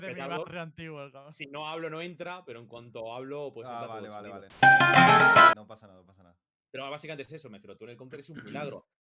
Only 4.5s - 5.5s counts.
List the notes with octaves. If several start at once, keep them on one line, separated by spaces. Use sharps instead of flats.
G5
F4
F3 C4 F5
A3 G#4
A#4
E4 F4 B4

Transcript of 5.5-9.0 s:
No pasa nada, no pasa nada. Pero básicamente es eso, me refiero, tú en el counter es un milagro.